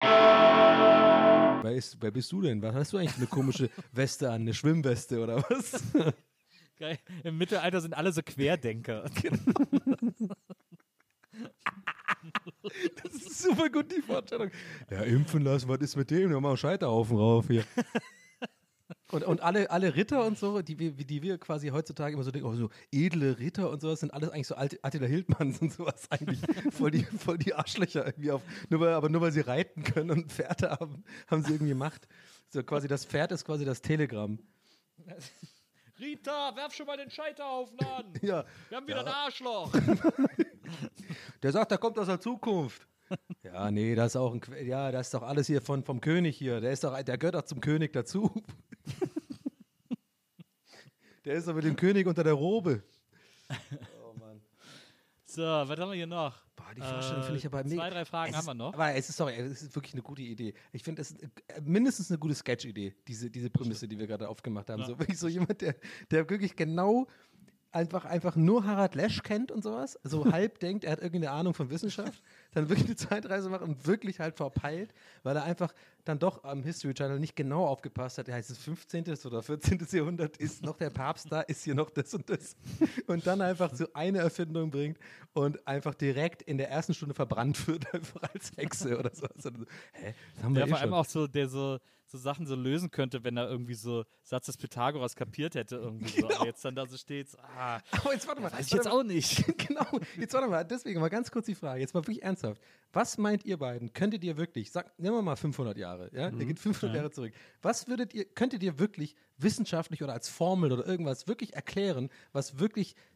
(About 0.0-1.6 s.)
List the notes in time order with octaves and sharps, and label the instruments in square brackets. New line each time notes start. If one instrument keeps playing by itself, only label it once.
[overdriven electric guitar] C3 A3